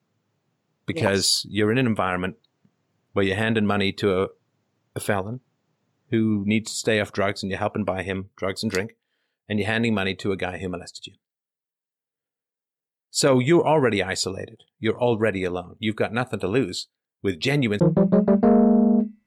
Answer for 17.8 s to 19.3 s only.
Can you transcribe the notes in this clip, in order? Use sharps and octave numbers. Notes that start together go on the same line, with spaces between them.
D#3 F3
F3 G3
F#3 G#3
G3 A3
G#3 A#3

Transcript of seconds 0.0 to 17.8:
because yes. you're in an environment where you're handing money to a, a felon who needs to stay off drugs and you're helping buy him drugs and drink and you're handing money to a guy who molested you. So you're already isolated. You're already alone. You've got nothing to lose with genuine